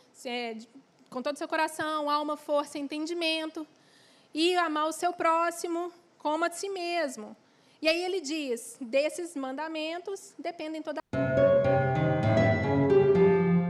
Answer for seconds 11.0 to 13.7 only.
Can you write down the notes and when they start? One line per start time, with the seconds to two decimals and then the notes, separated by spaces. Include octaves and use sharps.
11.13 C3
11.37 C#5
11.64 C3
11.95 D#3
12.23 A2
12.37 E5
12.63 C#3
12.90 G4
13.15 F3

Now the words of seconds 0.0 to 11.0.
é, com todo o seu coração, alma, força entendimento, e amar o seu próximo como a si mesmo. E aí ele diz: desses mandamentos dependem toda